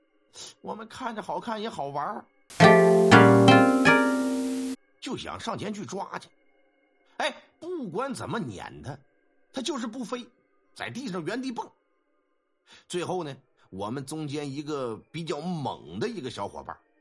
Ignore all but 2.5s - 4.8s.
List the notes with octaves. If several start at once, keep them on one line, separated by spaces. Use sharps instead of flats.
F3 A3 G4
A#2 G3 C#4 C#5 F5 F#5
C4 F4
A#4 D5 G#5